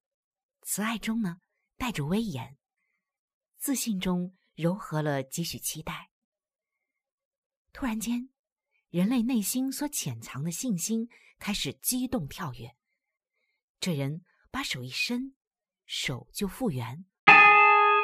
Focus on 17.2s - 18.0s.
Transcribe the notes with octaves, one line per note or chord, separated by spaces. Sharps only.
G#4 G#5 A5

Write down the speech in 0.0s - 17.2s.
慈爱中呢带着威严，自信中柔和了几许期待。突然间，人类内心所潜藏的信心开始激动跳跃。这人把手一伸，手就复原，